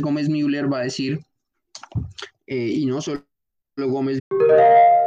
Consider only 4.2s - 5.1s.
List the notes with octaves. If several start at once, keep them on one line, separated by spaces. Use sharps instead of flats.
G4
A#4
D#5
F5